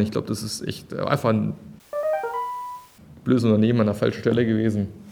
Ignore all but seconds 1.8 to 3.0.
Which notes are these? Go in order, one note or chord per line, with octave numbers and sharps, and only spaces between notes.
D5
D#5
G5
A#4
B5